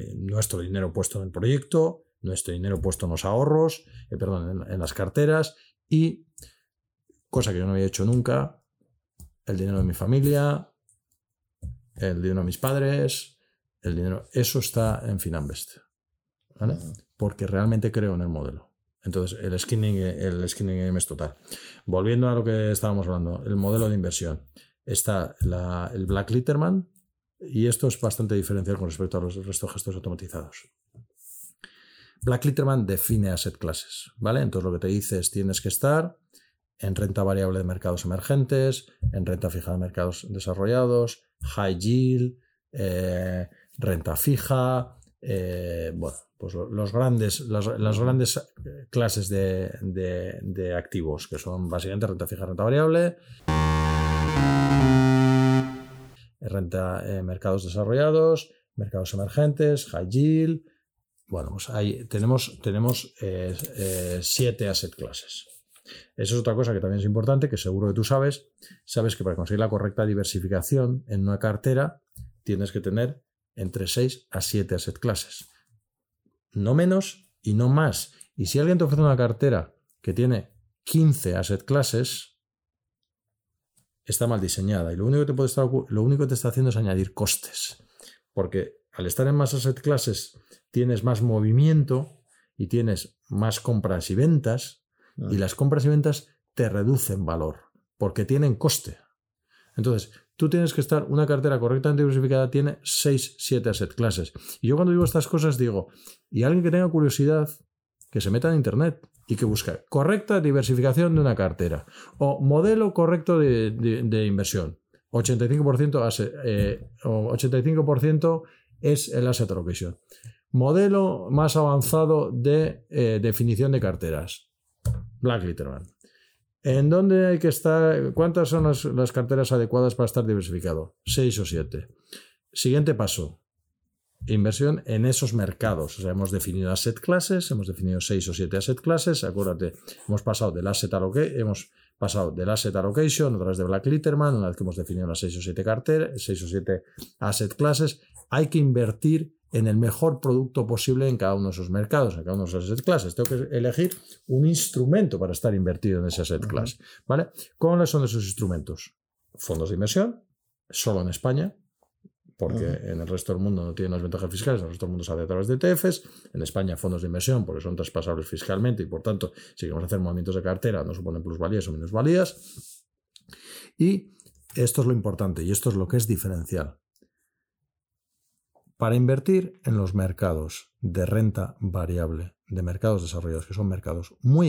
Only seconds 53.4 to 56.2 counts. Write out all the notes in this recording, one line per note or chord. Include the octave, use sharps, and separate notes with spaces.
D#2 D#3
D#3
C#2 C#3
C#3
C3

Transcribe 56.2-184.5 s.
renta eh, mercados desarrollados, mercados emergentes, high yield, bueno, pues ahí tenemos, tenemos eh, eh, siete asset classes. Eso es otra cosa que también es importante, que seguro que tú sabes. Sabes que para conseguir la correcta diversificación en una cartera tienes que tener entre 6 a 7 asset classes. No menos y no más. Y si alguien te ofrece una cartera que tiene 15 asset classes, está mal diseñada. Y lo único que te, puede estar, lo único que te está haciendo es añadir costes. Porque al estar en más asset classes tienes más movimiento y tienes más compras y ventas, y las compras y ventas te reducen valor, porque tienen coste. Entonces, tú tienes que estar, una cartera correctamente diversificada tiene 6, 7 asset classes. Y yo cuando digo estas cosas digo, y alguien que tenga curiosidad, que se meta en Internet y que busque correcta diversificación de una cartera o modelo correcto de, inversión. 85%, eh, 85 es el asset allocation. Modelo más avanzado de eh, definición de carteras. Black Litterman. ¿En dónde hay que estar? ¿Cuántas son las, las carteras adecuadas para estar diversificado? Seis o siete. Siguiente paso. Inversión en esos mercados. O sea, hemos definido asset classes, hemos definido seis o siete asset classes. Acuérdate, hemos pasado del asset allocation, hemos pasado del asset allocation a través de Black Litterman, una vez que hemos definido las seis o siete carteras, seis o siete asset classes. Hay que invertir en el mejor producto posible en cada uno de esos mercados, en cada uno de esos asset classes. Tengo que elegir un instrumento para estar invertido en ese asset class. ¿Vale? ¿Cuáles son esos instrumentos? Fondos de inversión, solo en España, porque en el resto del mundo no tienen las ventajas fiscales, en el resto del mundo se hace a través de ETFs, en España fondos de inversión porque son traspasables fiscalmente y por tanto si queremos hacer movimientos de cartera no suponen plusvalías o minusvalías. Y esto es lo importante y esto es lo que es diferencial. Para invertir en los mercados de renta variable, de mercados desarrollados, que son mercados muy